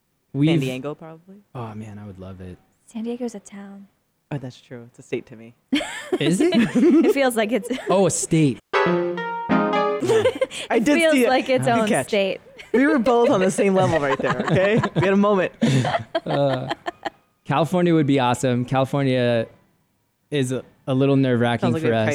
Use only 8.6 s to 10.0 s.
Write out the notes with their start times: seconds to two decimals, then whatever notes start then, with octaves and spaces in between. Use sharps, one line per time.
8.73 G4 G#4 B4 C#5 E5 A5
8.86 F3
9.17 A#4
9.49 F3 G#3 C4 D#4 F4
9.73 G#4 D5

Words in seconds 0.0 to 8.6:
We San Diego, probably. Oh man, I would love it. San Diego's a town. Oh, that's true. It's a state to me. Is it? It feels like it's oh, a state.